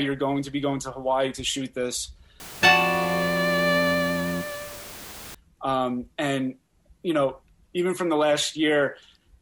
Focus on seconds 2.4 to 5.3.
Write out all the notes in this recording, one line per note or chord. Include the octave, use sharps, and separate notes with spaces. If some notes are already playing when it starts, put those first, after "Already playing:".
F2 F#4 D5 F#5 A5